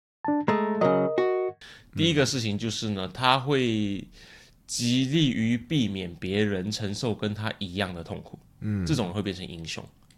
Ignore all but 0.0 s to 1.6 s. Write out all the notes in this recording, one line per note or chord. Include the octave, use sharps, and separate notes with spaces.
D4 A5
G#3 A3 A#5
C#3 F#3 A#4 D#5
F#4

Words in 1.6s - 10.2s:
第一个事情就是呢，他会极力于避免别人承受跟他一样的痛苦，嗯，这种会变成英雄。